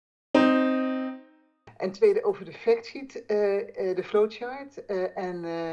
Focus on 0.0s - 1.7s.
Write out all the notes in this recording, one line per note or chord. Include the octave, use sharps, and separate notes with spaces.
C4 D#4